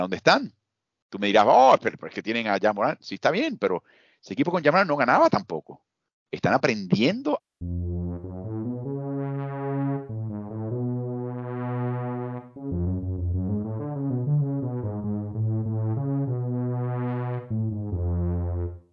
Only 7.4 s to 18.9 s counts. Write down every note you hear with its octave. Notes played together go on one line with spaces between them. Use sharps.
F2
F#2
A2
B2
C#3
A2
G#2
A2
B2
C#3
F2
F#2
F#2
F2
F#2
G#2
A2
D3
C#3
B2
D3
C#3
B2
G#2
G#2
A2
A2
C#3
B2
A2
G#2
F2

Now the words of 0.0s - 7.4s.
dónde están. Tú me dirás, oh, pero, es que tienen a Jamoran. Sí, está bien, pero ese equipo con Jamoran no ganaba tampoco. Están aprendiendo